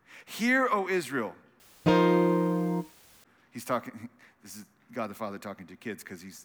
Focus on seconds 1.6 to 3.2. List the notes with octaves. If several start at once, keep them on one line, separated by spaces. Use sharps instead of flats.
F3 D#4 F4 A#4 C5